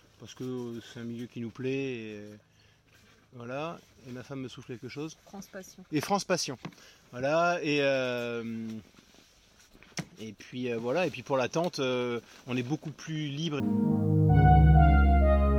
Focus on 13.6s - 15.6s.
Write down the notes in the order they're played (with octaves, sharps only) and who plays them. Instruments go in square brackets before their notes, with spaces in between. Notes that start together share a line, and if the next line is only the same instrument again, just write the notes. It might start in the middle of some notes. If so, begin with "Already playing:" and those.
Already playing: [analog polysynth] G#2 A#3
D#3
C#2 F#5
C#2 F5
G#3 D#5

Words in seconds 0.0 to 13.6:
parce que c'est un milieu qui nous plaît. Et, voilà, et ma femme me souffle quelque chose. France Passion. Et France Passion. Voilà, et, euh, et puis euh, voilà, et puis pour la tente, euh, on est beaucoup plus libre